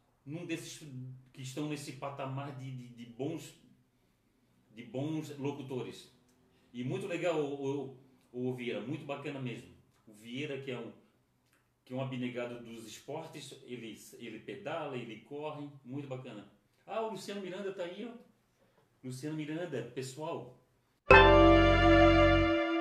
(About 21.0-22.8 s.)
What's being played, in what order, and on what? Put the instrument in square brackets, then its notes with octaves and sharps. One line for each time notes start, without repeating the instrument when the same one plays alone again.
[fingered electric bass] F#1 [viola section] E4 D5 F5 [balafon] G4 [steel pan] C5 A5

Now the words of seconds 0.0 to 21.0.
num desses que estão nesse patamar de, de, de bons, de bons locutores. E muito legal o, o, o Vieira, muito bacana mesmo. O Vieira que é um que é um abnegado dos esportes, ele, ele pedala, ele corre, muito bacana. Ah, o Luciano Miranda tá aí, ó. Luciano Miranda, pessoal,